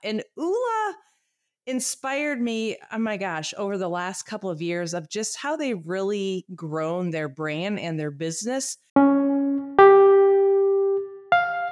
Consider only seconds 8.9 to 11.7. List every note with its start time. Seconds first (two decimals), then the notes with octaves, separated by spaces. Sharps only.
8.96 C#4
9.79 G4
11.32 F5